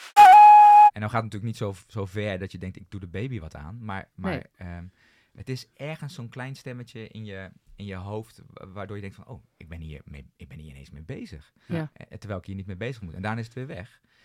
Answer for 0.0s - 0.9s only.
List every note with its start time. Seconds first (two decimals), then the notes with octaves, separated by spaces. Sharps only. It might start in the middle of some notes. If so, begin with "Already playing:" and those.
0.17 G#5
0.25 F#5
0.33 G#5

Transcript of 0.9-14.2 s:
En dan gaat het natuurlijk niet zo, zo ver dat je denkt, ik doe de baby wat aan. Maar, maar Nee. ehm, het is ergens zo'n klein stemmetje in je, in je hoofd, wa- waardoor je denkt van, oh, ik ben hier, mee, ik ben hier ineens mee bezig. Ja. Eh, Terwijl ik hier niet mee bezig moet. En daarna is het weer weg.